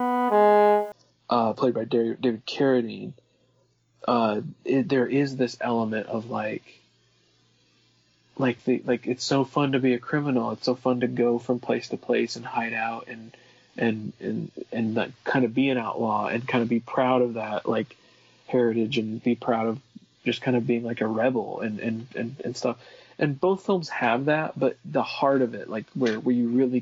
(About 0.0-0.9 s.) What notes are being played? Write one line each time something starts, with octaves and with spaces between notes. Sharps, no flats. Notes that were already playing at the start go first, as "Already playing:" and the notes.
Already playing: B3
G#3